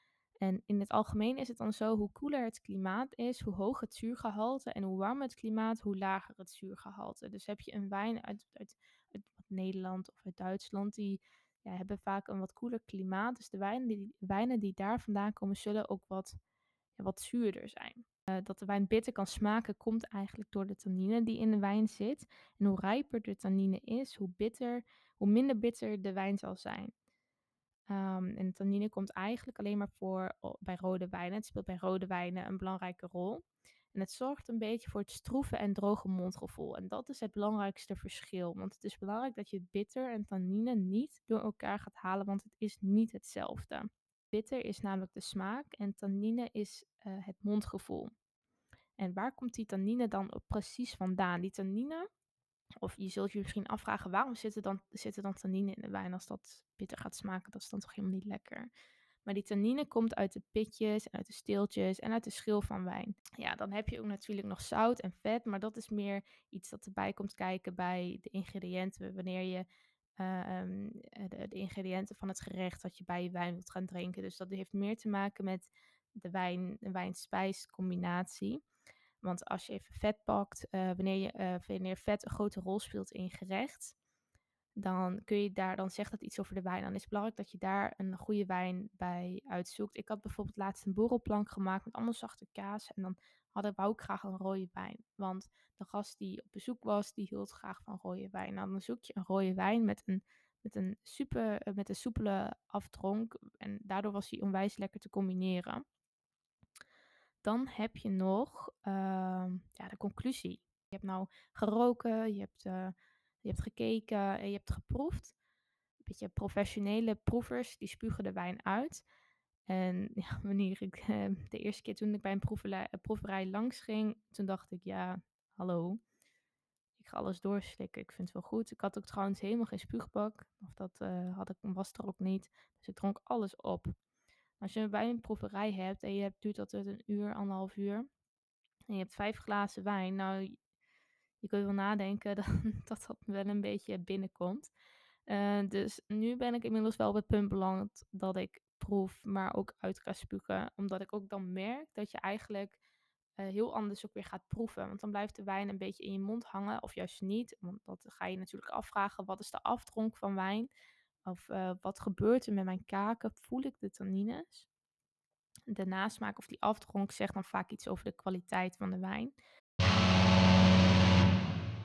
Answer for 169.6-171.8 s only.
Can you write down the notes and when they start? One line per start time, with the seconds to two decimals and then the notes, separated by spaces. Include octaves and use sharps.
169.80 F#2 A2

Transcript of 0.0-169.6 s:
en in het algemeen is het dan zo, hoe koeler het klimaat is, hoe hoger het zuurgehalte. En hoe warmer het klimaat, hoe lager het zuurgehalte. Dus heb je een wijn uit, uit, uit Nederland of uit Duitsland, die ja, hebben vaak een wat koeler klimaat. Dus de wijnen die, wijnen die daar vandaan komen, zullen ook wat, ja, wat zuurder zijn. Uh, dat de wijn bitter kan smaken, komt eigenlijk door de tannine die in de wijn zit. En hoe rijper de tannine is, hoe, bitter, hoe minder bitter de wijn zal zijn. Um, en tannine komt eigenlijk alleen maar voor bij rode wijnen. Het speelt bij rode wijnen een belangrijke rol. En het zorgt een beetje voor het stroeve en droge mondgevoel. En dat is het belangrijkste verschil. Want het is belangrijk dat je bitter en tannine niet door elkaar gaat halen, want het is niet hetzelfde. Bitter is namelijk de smaak en tannine is uh, het mondgevoel. En waar komt die tannine dan precies vandaan? Die tannine, of je zult je misschien afvragen, waarom zit dan, zit dan tannine in de wijn als dat bitter gaat smaken? Dat is dan toch helemaal niet lekker. Maar die tannine komt uit de pitjes uit de steeltjes en uit de schil van wijn. Ja, dan heb je ook natuurlijk nog zout en vet, maar dat is meer iets dat erbij komt kijken bij de ingrediënten. Wanneer je de, de, ingrediënten van het gerecht dat je bij je wijn wilt gaan drinken. Dus dat heeft meer te maken met de wijn, wijn-spijs combinatie. Want als je even vet pakt, uh, wanneer, je, uh, wanneer vet een grote rol speelt in gerecht, dan kun je daar, dan zegt dat iets over de wijn. Dan is het belangrijk dat je daar een goede wijn bij uitzoekt. Ik had bijvoorbeeld laatst een borrelplank gemaakt met allemaal zachte kaas. En dan had ik, wou ik graag een rode wijn. Want de gast die op bezoek was, die hield graag van rode wijn. Nou, dan zoek je een rode wijn met een, met een, super, eh, met een soepele aftronk. En daardoor was die onwijs lekker te combineren. Dan heb je nog uh, ja, de conclusie. Je hebt nou geroken, je hebt... Uh, je hebt gekeken en je hebt geproefd. Een beetje professionele proevers, die spugen de wijn uit. En ja, wanneer ik eh, de eerste keer toen ik bij een eh, proeverij langs ging, toen dacht ik, ja, hallo. Ik ga alles doorslikken. Ik vind het wel goed. Ik had ook trouwens helemaal geen spuugbak. Of dat uh, had ik, was er ook niet. Dus ik dronk alles op. Als je bij een proeverij hebt en je hebt, duurt dat een uur, anderhalf uur. En je hebt vijf glazen wijn. Nou, je kunt wel nadenken dat, dat dat wel een beetje binnenkomt. Uh, dus nu ben ik inmiddels wel op het punt beland dat ik proef, maar ook uit kan spugen. Omdat ik ook dan merk dat je eigenlijk uh, heel anders ook weer gaat proeven. Want dan blijft de wijn een beetje in je mond hangen, of juist niet. Want dat ga je natuurlijk afvragen, wat is de aftronk van wijn? Of uh, wat gebeurt er met mijn kaken? Voel ik de tannines? De nasmaak of die aftronk zegt dan vaak iets over de kwaliteit van de wijn.